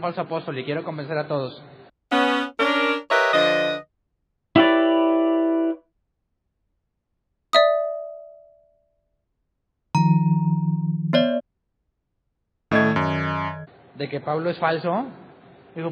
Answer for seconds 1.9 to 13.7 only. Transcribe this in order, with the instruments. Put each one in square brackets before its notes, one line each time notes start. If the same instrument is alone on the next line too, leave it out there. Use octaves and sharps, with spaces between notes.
[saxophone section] B3 C#4
C#4 D4 A#4
G4 A#4 B4 C#5 D#5 E5
D3 F3 B4 D#5
[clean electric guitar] E4 G4 B4 C#5 D5
[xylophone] D5 E5 D#6
[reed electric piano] D#3 F3 [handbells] A#5
[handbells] B3 C#5 D5
[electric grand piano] A2 A3 G#6 [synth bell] D#3 D#5
[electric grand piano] F#2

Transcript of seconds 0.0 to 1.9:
falso apóstol y quiero convencer a todos